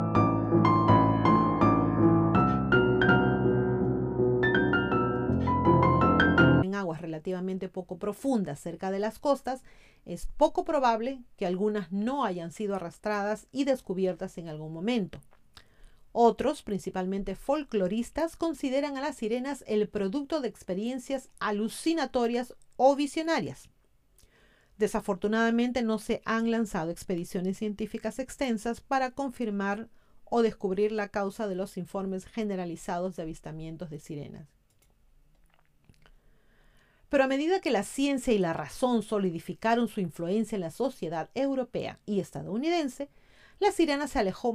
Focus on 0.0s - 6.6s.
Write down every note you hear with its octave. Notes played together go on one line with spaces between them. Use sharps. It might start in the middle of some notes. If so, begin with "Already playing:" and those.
Already playing: A2 E3 D6 E6
A1 D6
A2 E3
C6
A1 B5
A2 E3 C6
A1 D6
A2 E3
C2 E6
B2 F6
G6
C2 F6
B2
C2
B2
A6
C2 G6
F6
B2 E6
F1
B5
F2 C3 E3 B5
C6
F1 E6
G6
C3 E3 F6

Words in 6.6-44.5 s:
en aguas relativamente poco profundas cerca de las costas, es poco probable que algunas no hayan sido arrastradas y descubiertas en algún momento. Otros, principalmente folcloristas, consideran a las sirenas el producto de experiencias alucinatorias o visionarias. Desafortunadamente no se han lanzado expediciones científicas extensas para confirmar o descubrir la causa de los informes generalizados de avistamientos de sirenas. Pero a medida que la ciencia y la razón solidificaron su influencia en la sociedad europea y estadounidense, la sirena se alejó